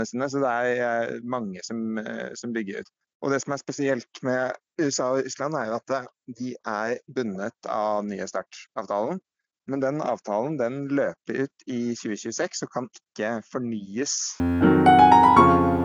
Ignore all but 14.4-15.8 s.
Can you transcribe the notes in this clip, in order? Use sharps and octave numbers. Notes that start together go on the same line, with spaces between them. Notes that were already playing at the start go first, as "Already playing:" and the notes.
Already playing: F2
F2 D#3 F#3
F#5
G#5
A#5
B5
F2 C#3 F3 C#6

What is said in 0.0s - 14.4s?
sine. Så det er eh, mange som, eh, som, bygger ut. Og Det som er spesielt med USA og Russland, er jo at eh, de er bundet av nye startavtalen. Men den avtalen den løper ut i 2026 og kan ikke fornyes.